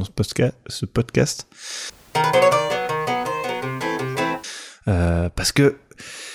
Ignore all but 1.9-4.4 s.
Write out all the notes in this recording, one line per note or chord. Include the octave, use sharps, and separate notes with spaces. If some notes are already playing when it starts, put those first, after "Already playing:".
D#3 A#4
B4
F#3 B3 C5
C#5
D#3 D5
F#3 B3
D#3
F#3 B3
D#3 C5
F#3 B3
C3
E3 A3 C4
C3
E3 A3 C4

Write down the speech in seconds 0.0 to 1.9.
ce podcast,